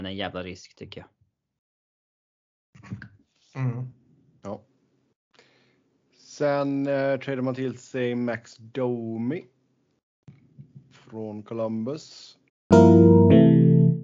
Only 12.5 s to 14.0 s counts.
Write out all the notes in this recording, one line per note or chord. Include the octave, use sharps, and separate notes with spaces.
G2 F3 A#3 E4 A#4
C3 E3 A3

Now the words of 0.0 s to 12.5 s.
det är en jävla risk tycker jag. Mm. Ja. Sen eh, tradar man till sig Max Domi. Från Columbus.